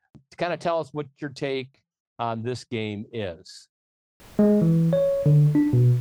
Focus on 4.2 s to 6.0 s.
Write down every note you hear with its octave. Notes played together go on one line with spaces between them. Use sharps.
G#3
E3
C#5
D3
D4
B2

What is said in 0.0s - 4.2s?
to kind of tell us what your take on this game is.